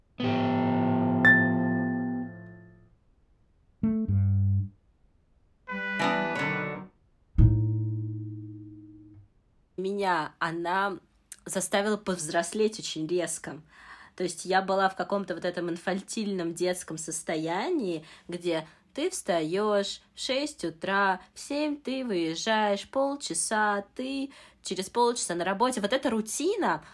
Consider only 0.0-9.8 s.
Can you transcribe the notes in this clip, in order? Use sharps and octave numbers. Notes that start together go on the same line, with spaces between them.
A2 F3 B3 G4
A6
A3
G2
G3 B4
E3 B3 D4
B2 D3 D#3 F#3 C#5
A2 D#4